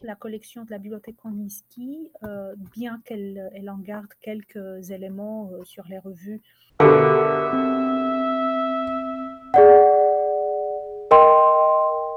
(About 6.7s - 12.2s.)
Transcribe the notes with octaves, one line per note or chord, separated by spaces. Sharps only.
B2 D3 G4 A4 A#4 E5 F5 D6
C4
G#4 D5 F#5
A#4 D#5 G5 C6